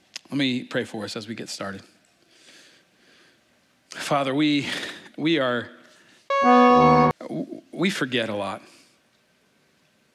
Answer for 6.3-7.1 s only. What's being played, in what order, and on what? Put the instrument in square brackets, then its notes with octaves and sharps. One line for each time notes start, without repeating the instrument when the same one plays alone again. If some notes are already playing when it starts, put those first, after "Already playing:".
Already playing: [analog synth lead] C#5
[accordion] B3
D#2